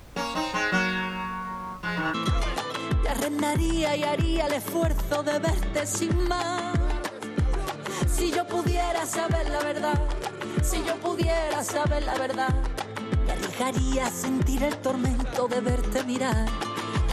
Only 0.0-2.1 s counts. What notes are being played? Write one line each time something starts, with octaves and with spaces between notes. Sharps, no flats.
A#3 C#4
C4 D#4
G#3 C4
F#3 A#3
F3 G#3
C3 D#3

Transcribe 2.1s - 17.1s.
Te arrendaría y haría el esfuerzo de verte sin más. Si yo pudiera saber la verdad, si yo pudiera saber la verdad, me arriesgaría a sentir el tormento de verte mirar.